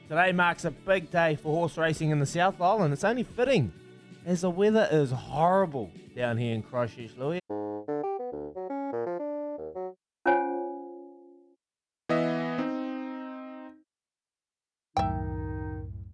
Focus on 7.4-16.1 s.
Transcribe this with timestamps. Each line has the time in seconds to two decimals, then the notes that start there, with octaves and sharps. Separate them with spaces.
7.49 G#2
7.88 D3
8.04 G4
8.19 B3
8.32 D2
8.56 F#3
8.70 C#4
8.92 A#2
9.06 F3
9.19 D4
9.58 D#2
9.75 F#3
10.26 C#4 F4 C5 C#5 F#5 G#5
12.09 E3 B3 D#5 E5
12.58 C4 D#4
14.97 C2 F#2 A2 D#3 D#4 E5 G5